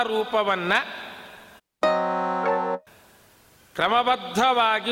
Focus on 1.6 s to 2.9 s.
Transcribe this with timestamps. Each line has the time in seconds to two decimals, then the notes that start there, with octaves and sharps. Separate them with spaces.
1.83 F#3 C4 D#5
2.43 A#4 C#5 A5